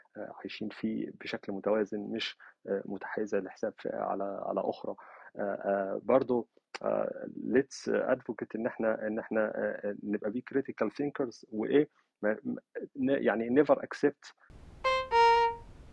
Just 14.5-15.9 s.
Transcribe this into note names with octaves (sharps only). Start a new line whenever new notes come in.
C5
A#4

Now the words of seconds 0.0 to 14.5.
عايشين فيه بشكل متوازن مش متحيزة لحساب على على أخرى. برضو let's advocate إن إحنا إن إحنا نبقى be critical thinkers وإيه؟ يعني never accept